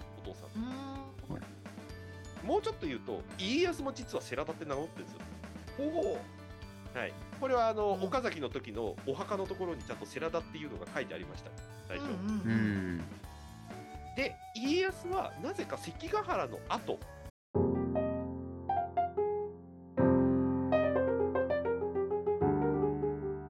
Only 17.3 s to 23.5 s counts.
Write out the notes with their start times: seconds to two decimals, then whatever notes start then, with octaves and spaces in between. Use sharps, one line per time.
17.55 F2 C3 G3 A#3 G#4
17.75 G4
17.95 D#5
18.69 G5
18.76 F5
18.97 F5
19.17 G#4
19.97 F2 C3 G3 C4
20.72 D#5
20.83 D5
20.96 C5
21.07 A#4
21.19 G#4
21.35 C5
21.50 D5
21.65 A#4
21.81 G#4
21.95 G4
22.11 G#4
22.26 G#4
22.41 D2 D3 G3 G#4
22.62 A#4
22.74 G4
22.82 G#4
23.02 G#4
23.22 G4